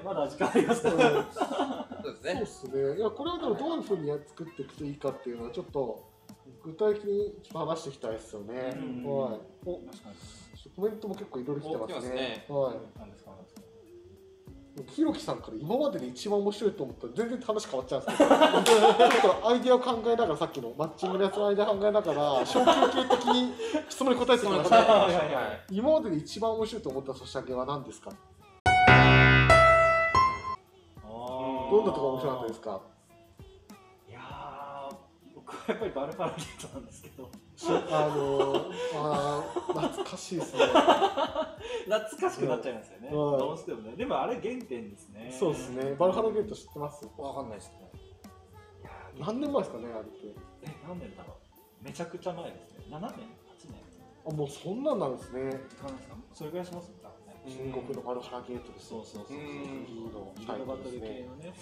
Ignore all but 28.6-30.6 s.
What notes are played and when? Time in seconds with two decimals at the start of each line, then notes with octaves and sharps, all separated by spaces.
28.66 F#5
28.87 C2
29.50 E5
30.15 C6